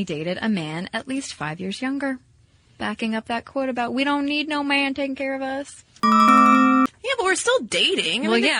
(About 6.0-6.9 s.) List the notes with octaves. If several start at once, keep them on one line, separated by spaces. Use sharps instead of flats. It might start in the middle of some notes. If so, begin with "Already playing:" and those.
A3 D6
E6
D6
C4 E6
D6
E6
C4 D6